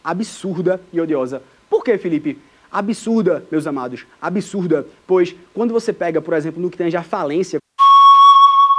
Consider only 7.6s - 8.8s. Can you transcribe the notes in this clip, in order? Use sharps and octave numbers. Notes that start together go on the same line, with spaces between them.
C#6